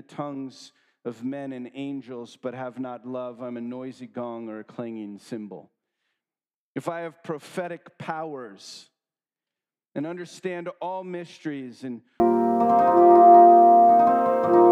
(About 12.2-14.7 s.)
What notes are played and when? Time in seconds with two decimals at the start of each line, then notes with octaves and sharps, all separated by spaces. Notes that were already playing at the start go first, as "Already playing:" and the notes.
Already playing: A#2 G3 A#3 C4 F4 G4 A#4
12.60 A#3
12.69 C4
12.78 D#4
12.87 F4
12.97 G4
13.10 D#4
13.15 F4
13.34 D#4
13.89 D#4
13.99 D#4
14.07 C4
14.26 C4
14.43 A#2 G3 A#3
14.53 D#4